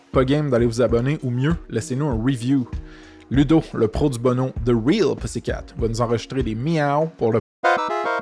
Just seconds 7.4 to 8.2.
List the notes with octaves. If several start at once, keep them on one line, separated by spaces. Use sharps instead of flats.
F4 B4 C5 D#5 F5 F#5
D#4 B4 D6 E6
F4 G#4 E5
E4 A#4 C5 D#5 F5 C#6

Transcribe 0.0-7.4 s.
Pas game d'aller vous abonner ou mieux, laissez-nous un review. Ludo, le pro du bono The Real Pussycat, va nous enregistrer des miaus pour le